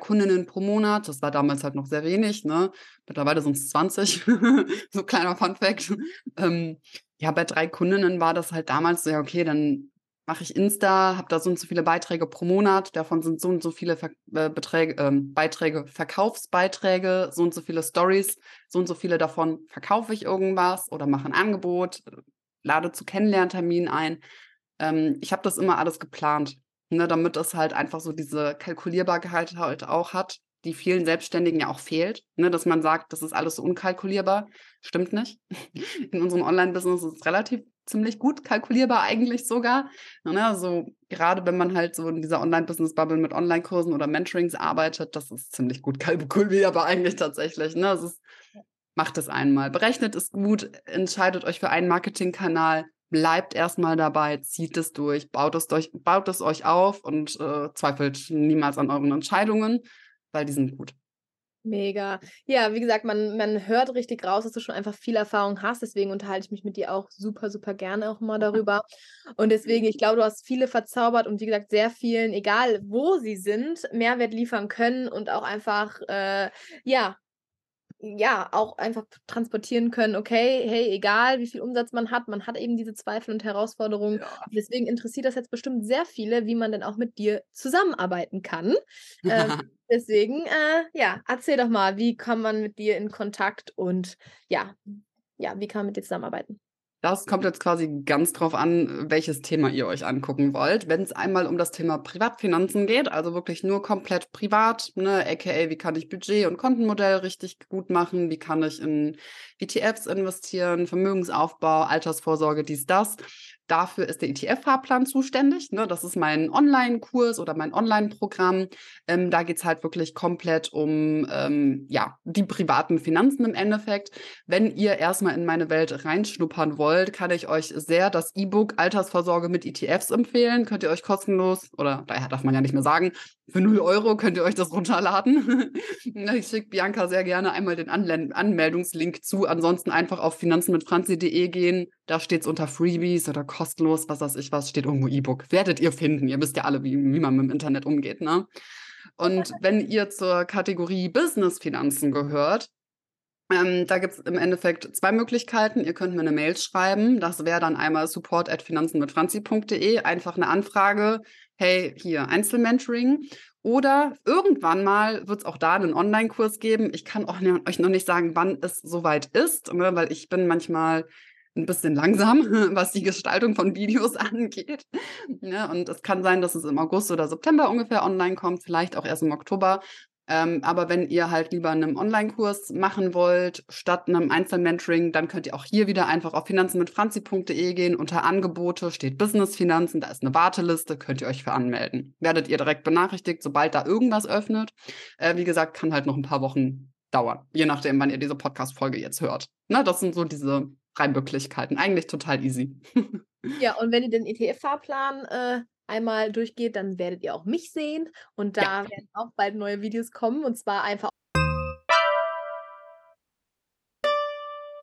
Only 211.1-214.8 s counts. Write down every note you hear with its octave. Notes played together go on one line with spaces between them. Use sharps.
D#2 C5 D#6 E7
D5 E5 B5 D6 F6 G6
D5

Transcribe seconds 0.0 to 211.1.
Kundinnen pro Monat. Das war damals halt noch sehr wenig, ne? Mittlerweile sind es 20. so kleiner Fun Fact. Ähm, ja, bei drei Kundinnen war das halt damals so, ja, okay, dann mache ich Insta, habe da so und so viele Beiträge pro Monat, davon sind so und so viele Ver äh, Beträge, ähm, Beiträge Verkaufsbeiträge, so und so viele Stories, so und so viele davon verkaufe ich irgendwas oder mache ein Angebot, lade zu Kennenlernterminen ein. Ähm, ich habe das immer alles geplant, ne, damit es halt einfach so diese Kalkulierbarkeit halt auch hat, die vielen Selbstständigen ja auch fehlt, ne, dass man sagt, das ist alles so unkalkulierbar. Stimmt nicht. In unserem Online-Business ist es relativ ziemlich gut kalkulierbar eigentlich sogar. Ne, also gerade wenn man halt so in dieser Online-Business-Bubble mit Online-Kursen oder Mentorings arbeitet, das ist ziemlich gut kalkulierbar eigentlich tatsächlich. Ne? Es ist, macht es einmal. Berechnet es gut, entscheidet euch für einen Marketingkanal, bleibt erstmal dabei, zieht es durch, baut es, durch, baut es euch auf und äh, zweifelt niemals an euren Entscheidungen, weil die sind gut. Mega. Ja, wie gesagt, man, man hört richtig raus, dass du schon einfach viel Erfahrung hast. Deswegen unterhalte ich mich mit dir auch super, super gerne auch mal darüber. Und deswegen, ich glaube, du hast viele verzaubert und wie gesagt, sehr vielen, egal wo sie sind, Mehrwert liefern können und auch einfach, äh, ja, ja, auch einfach transportieren können, okay, hey, egal wie viel Umsatz man hat, man hat eben diese Zweifel und Herausforderungen. Ja. Deswegen interessiert das jetzt bestimmt sehr viele, wie man denn auch mit dir zusammenarbeiten kann. ähm, deswegen, äh, ja, erzähl doch mal, wie kommt man mit dir in Kontakt und ja, ja, wie kann man mit dir zusammenarbeiten? Das kommt jetzt quasi ganz drauf an, welches Thema ihr euch angucken wollt. Wenn es einmal um das Thema Privatfinanzen geht, also wirklich nur komplett privat, ne, aka wie kann ich Budget und Kontenmodell richtig gut machen, wie kann ich in ETFs investieren, Vermögensaufbau, Altersvorsorge, dies, das Dafür ist der ETF-Fahrplan zuständig. Ne? Das ist mein Online-Kurs oder mein Online-Programm. Ähm, da geht's halt wirklich komplett um ähm, ja, die privaten Finanzen im Endeffekt. Wenn ihr erstmal in meine Welt reinschnuppern wollt, kann ich euch sehr das E-Book Altersvorsorge mit ETFs empfehlen. Könnt ihr euch kostenlos, oder daher darf man ja nicht mehr sagen, für 0 Euro könnt ihr euch das runterladen. ich schicke Bianca sehr gerne einmal den Anmeldungslink zu. Ansonsten einfach auf finanzenmitfranzi.de gehen. Da steht's unter Freebies oder kostenlos, was weiß ich was, steht irgendwo E-Book. Werdet ihr finden. Ihr wisst ja alle, wie, wie man mit dem Internet umgeht, ne? Und wenn ihr zur Kategorie Business-Finanzen gehört, ähm, da gibt's im Endeffekt zwei Möglichkeiten. Ihr könnt mir eine Mail schreiben. Das wäre dann einmal support at finanzenmitfranzi.de. Einfach eine Anfrage. Hey, hier Einzelmentoring. Oder irgendwann mal wird es auch da einen Online-Kurs geben. Ich kann auch ne, euch noch nicht sagen, wann es soweit ist, ne, weil ich bin manchmal ein bisschen langsam, was die Gestaltung von Videos angeht. Ja, und es kann sein, dass es im August oder September ungefähr online kommt, vielleicht auch erst im Oktober. Ähm, aber wenn ihr halt lieber einen Online-Kurs machen wollt, statt einem Einzelmentoring, dann könnt ihr auch hier wieder einfach auf finanzenmitfranzi.de gehen. Unter Angebote steht Business Finanzen, da ist eine Warteliste, könnt ihr euch für anmelden. Werdet ihr direkt benachrichtigt, sobald da irgendwas öffnet. Äh, wie gesagt, kann halt noch ein paar Wochen dauern, je nachdem, wann ihr diese Podcast-Folge jetzt hört. Na, das sind so diese drei Möglichkeiten. Eigentlich total easy. ja, und wenn ihr den ETF-Fahrplan äh, einmal durchgeht, dann werdet ihr auch mich sehen. Und da ja. werden auch bald neue Videos kommen. Und zwar einfach